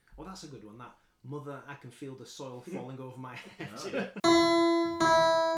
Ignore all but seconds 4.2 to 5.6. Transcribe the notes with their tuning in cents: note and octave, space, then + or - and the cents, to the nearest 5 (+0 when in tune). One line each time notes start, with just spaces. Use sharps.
E4 +35
E4 -15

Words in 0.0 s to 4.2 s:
Well, that's a good one. That mother, I can feel the soil falling over my head.